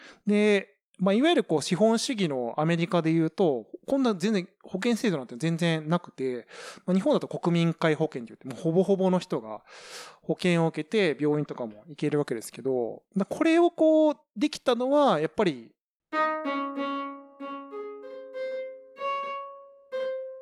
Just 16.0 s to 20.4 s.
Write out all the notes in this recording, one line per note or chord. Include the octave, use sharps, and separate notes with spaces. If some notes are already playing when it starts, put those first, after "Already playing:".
D#4
C#4
C#4
C#4
G#4
C5
C5
C#5
C5